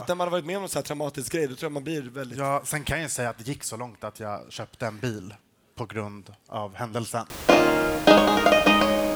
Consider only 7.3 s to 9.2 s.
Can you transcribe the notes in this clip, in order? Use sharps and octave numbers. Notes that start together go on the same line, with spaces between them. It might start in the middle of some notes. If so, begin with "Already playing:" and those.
D#3 A#3 C#4 F4
G#3 D#4 G#4
C#5
G#4
A#4
F5
D#5
G#3 D#4 D#5
C#5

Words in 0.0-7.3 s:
Ja. När man har varit med om en sån här traumatisk grej, då tror jag man blir väldigt... Ja, sen kan jag säga att det gick så långt att jag köpte en bil på grund av händelsen.